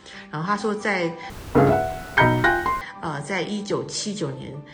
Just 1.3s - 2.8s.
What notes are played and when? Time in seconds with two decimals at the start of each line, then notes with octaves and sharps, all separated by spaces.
1.55 C#2 G2 A3 C#4 G#4 F5
1.69 E5 F#5
2.17 B1 D#5 A#5 B5 G6 C#7
2.44 F4 G5 G#5 F#6 A#6
2.66 C6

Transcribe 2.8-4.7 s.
呃，在一九七九年